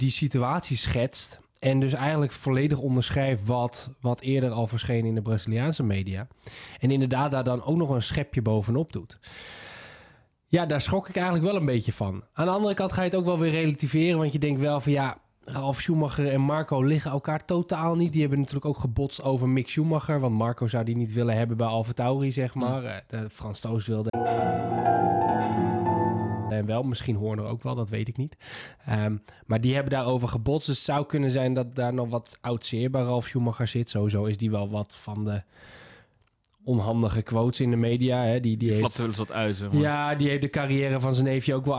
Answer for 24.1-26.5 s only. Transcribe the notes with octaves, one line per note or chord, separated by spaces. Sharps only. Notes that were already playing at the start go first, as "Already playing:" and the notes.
A#2 F#5
F5
F3 E5 F#5
A#2 G5
G#5
F5 G5
F3
A5
A2 F#5 G#5
F3
A2 A5